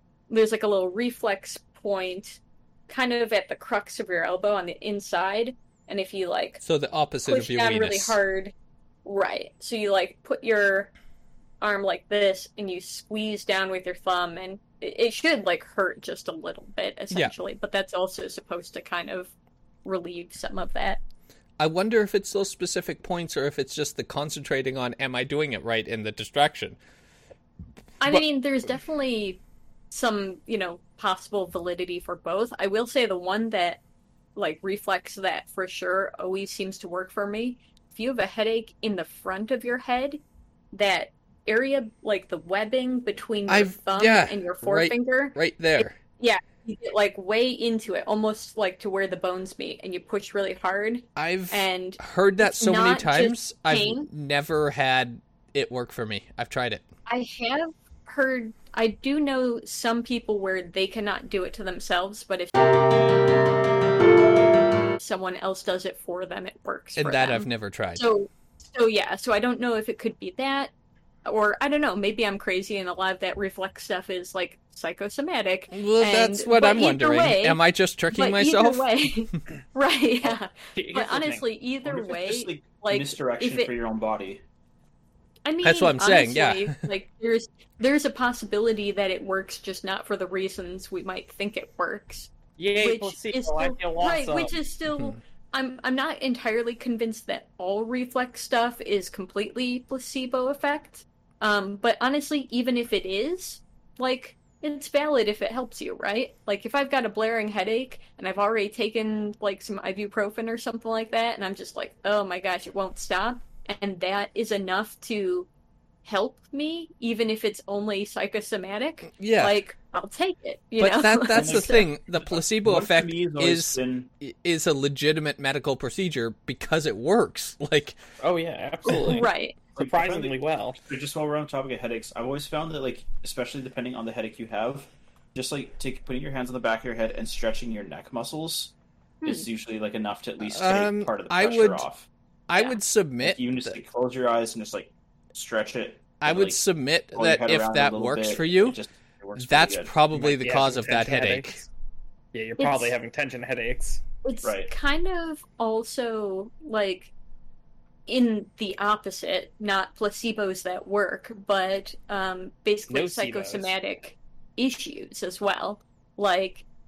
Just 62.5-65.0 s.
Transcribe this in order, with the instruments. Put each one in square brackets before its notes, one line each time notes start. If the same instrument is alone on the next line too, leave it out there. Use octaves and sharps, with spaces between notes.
[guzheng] C3 [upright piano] G4 A#4
[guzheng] C3
A#3
G3
C3
C3
A#3
G3
[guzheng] A2 [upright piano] F4 A4
[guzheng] E4
A#3
G3
A2